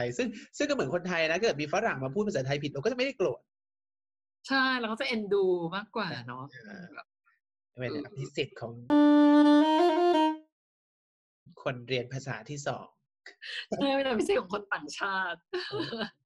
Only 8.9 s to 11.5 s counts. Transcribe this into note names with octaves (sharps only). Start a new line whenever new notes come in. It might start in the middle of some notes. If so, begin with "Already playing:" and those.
Already playing: D4
D4
D#4
F4
D#4
F4
D#4